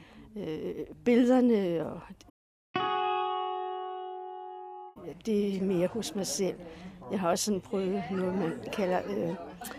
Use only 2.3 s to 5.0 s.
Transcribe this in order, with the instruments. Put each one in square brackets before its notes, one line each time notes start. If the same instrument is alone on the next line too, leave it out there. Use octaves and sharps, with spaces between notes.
[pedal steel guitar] F#4 G#4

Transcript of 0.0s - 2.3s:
øh, billederne, og